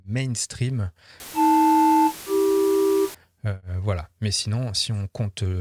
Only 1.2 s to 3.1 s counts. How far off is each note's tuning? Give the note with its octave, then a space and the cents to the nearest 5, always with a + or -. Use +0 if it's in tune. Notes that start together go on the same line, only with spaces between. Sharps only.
D#4 +30 A5 +0
E4 -35 G4 +0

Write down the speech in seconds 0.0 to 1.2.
mainstream.